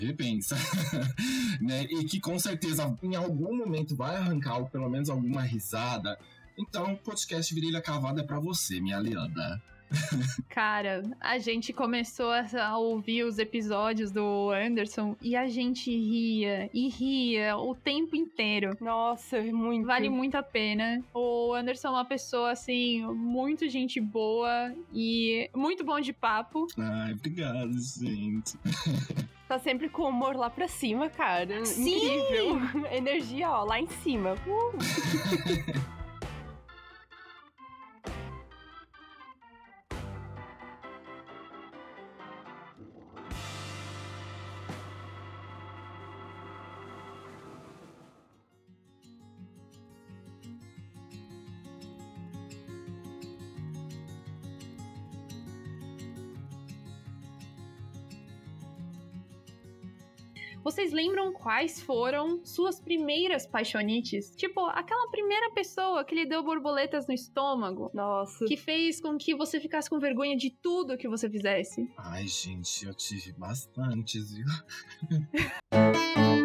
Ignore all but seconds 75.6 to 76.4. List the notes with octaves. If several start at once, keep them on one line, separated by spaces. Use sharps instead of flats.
A2 E3 A3 B3
E4
A2 E3 A3 D4